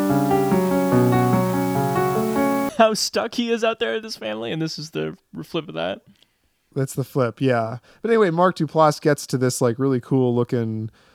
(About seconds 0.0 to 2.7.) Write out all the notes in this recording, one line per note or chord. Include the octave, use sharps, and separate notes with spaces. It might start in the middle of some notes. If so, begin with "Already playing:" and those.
Already playing: G3 D4
C#3
G4
F#3
C#4
B2
F#4
F#3
C#4
C#3
F#4
A3
C#4